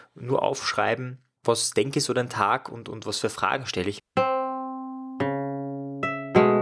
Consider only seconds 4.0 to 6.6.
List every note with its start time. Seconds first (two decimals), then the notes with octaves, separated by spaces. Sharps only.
4.17 C4
5.20 C#3
6.03 E5
6.35 B2 G#3 A3